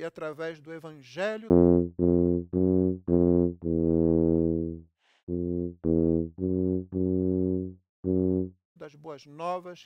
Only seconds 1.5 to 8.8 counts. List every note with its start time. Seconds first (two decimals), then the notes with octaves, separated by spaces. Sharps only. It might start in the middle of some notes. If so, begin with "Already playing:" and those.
Already playing: F2
1.99 F2
2.53 F#2
3.08 F2
3.64 E2
5.28 F2
5.84 E2
6.39 F#2
6.93 F#2
8.05 F#2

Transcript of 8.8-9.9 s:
das boas novas